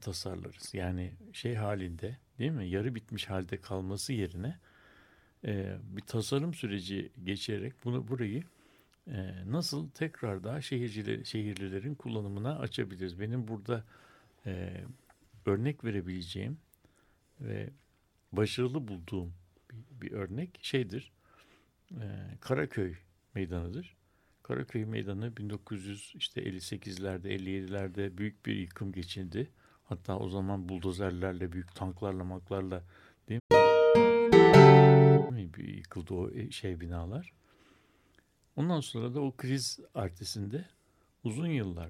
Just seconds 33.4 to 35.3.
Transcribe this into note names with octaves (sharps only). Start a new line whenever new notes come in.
A#4 D#5
A#3
E3 F#3 E4 G4 A4 F#5
C#3 F#3 G4 A4 E5 F#5